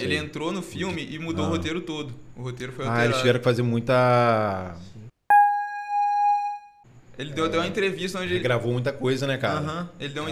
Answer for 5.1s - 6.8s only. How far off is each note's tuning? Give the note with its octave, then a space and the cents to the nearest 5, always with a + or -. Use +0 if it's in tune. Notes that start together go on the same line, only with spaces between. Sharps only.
G#5 -20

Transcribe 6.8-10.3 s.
Ele deu até uma entrevista onde Ele ele... gravou muita coisa, né, cara? Aham. Ele deu uma Ah.